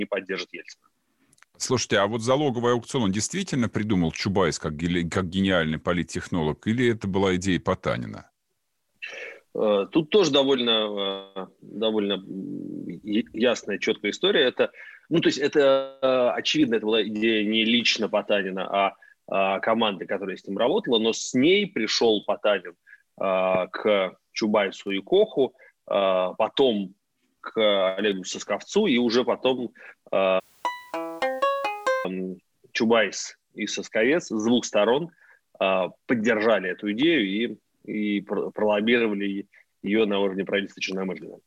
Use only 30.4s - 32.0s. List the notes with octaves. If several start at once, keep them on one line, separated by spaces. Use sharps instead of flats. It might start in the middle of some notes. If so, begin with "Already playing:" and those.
B5
E3
C4
C#5
G#4
C5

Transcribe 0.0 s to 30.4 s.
поддержат Ельцина. Слушайте, а вот залоговый аукцион он действительно придумал Чубайс как, как гениальный политтехнолог, или это была идея Потанина? Э, тут тоже довольно, э, довольно ясная, четкая история. Это, ну, то есть это, э, очевидно, это была идея не лично Потанина, а а, команды, которая с ним работала, но с ней пришел Потанин а, к Чубайсу и Коху, а, потом к Олегу Сосковцу, и уже потом